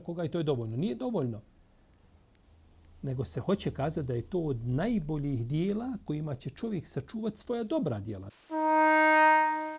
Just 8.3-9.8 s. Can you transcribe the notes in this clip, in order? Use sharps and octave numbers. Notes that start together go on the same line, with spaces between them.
D#4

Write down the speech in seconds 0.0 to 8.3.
koga i to je dovoljno. Nije dovoljno nego se hoće kazati da je to od najboljih dijela kojima će čovjek sačuvati svoja dobra dijela.